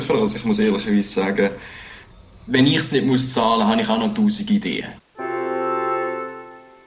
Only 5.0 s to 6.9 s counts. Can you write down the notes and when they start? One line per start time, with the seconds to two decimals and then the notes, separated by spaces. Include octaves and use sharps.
5.19 C3 C4 F4 F#4 A4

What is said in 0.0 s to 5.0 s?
Also ich muss ehrlicherweise sagen, wenn ich es nicht muss zahlen, habe ich auch noch tausend Ideen.